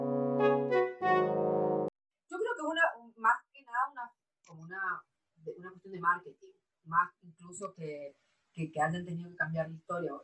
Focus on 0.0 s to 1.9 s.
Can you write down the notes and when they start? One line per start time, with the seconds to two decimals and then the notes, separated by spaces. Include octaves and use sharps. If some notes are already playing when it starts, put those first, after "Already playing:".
Already playing: C#3 B3
0.38 G#4 C#5
0.69 F#4 B4
1.01 G#2 D#3 F#3 F#4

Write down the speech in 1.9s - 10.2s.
Yo creo que una, más que nada una, como una, una cuestión de marketing, más incluso que, que, que, hayan tenido que cambiar la historia.